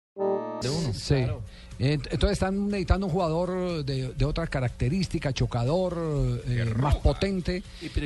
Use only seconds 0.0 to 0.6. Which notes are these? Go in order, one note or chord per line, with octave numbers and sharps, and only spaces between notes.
A#2 G3 A3 D#4 A4 D5